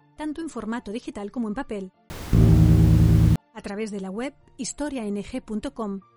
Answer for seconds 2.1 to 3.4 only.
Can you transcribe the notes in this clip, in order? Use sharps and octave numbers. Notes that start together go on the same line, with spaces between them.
A1 D#2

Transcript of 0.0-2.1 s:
tanto en formato digital como en papel,